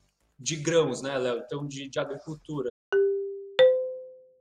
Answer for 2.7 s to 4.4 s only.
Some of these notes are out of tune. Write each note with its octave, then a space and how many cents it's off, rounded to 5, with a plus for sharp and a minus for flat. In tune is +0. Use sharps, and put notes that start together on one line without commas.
G4 +15
C5 -35